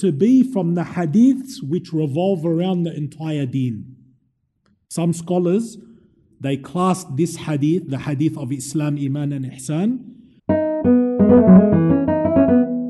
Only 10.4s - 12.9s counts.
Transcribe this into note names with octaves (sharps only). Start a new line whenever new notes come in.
D#4
B3
G#3
B3
A3
F#3
G#3
E3
C#4
D#4
E4
C#4
B3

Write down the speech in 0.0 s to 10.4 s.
to be from the hadiths which revolve around the entire deen. Some scholars, they classed this hadith, the hadith of Islam, Iman and Ihsan,